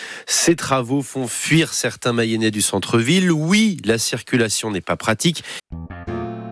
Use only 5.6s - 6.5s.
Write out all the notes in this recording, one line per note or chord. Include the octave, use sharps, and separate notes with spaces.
E2
F2
E2 A#2 F#3 A3 C4 F4